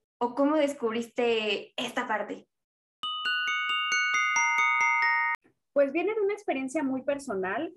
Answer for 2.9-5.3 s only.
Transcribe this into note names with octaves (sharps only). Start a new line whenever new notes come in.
D#6 F#7
F#6 F7
D#6 C#7
D#6 F7
F#6 C#7
D#6 C7
A#5 C7
D#6 C#7
A#5 C7
A#5 A#6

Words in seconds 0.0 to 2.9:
¿O cómo descubriste esta parte?